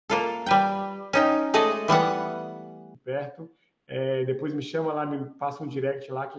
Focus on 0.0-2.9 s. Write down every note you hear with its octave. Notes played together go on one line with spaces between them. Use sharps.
A#3 F4 A4
G3 B4 G5
C#4 D#4 G5
G#3 A3 A4 D5 D#5
E3 G3 B3 F#5